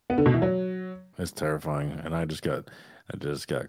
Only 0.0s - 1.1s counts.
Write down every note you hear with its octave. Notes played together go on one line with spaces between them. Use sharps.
B3
D3
B2
E3
F#3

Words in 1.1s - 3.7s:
It's terrifying. And I just got I just got